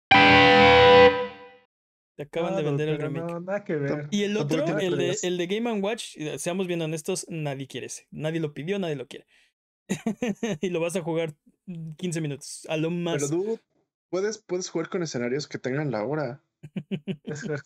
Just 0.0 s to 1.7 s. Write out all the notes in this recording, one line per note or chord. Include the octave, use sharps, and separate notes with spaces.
B4 G5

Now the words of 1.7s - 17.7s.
Te acaban de vender el remake. Y el otro, el de, el de Game Watch, seamos bien honestos, nadie quiere ese. Nadie lo pidió, nadie lo quiere. y lo vas a jugar 15 minutos, a lo más. Pero tú puedes, puedes jugar con escenarios que tengan la hora.